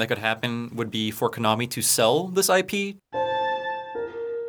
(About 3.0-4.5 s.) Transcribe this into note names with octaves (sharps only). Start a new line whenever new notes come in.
C5 A5
A#4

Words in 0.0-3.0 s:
that could happen would be for Konami to sell this IP